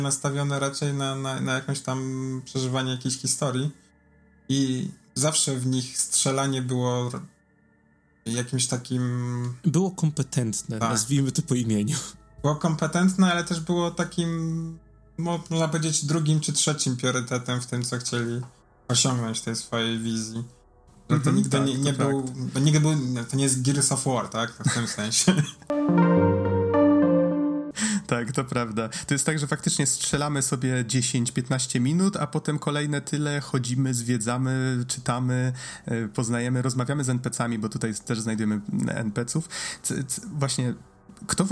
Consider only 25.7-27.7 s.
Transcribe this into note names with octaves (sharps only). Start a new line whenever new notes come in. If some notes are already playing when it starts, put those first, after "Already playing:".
Already playing: D4 D5
F3
A#4
C5
G2
G2 A#4
D4 D5
F3 C5
D4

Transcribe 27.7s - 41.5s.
tak, to prawda. To jest tak, że faktycznie strzelamy sobie 10-15 minut, a potem kolejne tyle chodzimy, zwiedzamy, czytamy, e, poznajemy, rozmawiamy z NPC-ami, bo tutaj też znajdujemy NPC-ów. Właśnie kto,